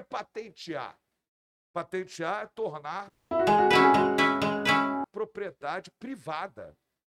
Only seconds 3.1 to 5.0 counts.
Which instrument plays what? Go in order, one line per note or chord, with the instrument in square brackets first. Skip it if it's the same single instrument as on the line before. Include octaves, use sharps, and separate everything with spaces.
[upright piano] E4
F#4
[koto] G#3 [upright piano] G#4
[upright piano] F#4
[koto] C#4 E4 B4 [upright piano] F#4
[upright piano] G#4
[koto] G#3 [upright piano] F#4
[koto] C#4 E4 B4
G#3
C#4 E4 B4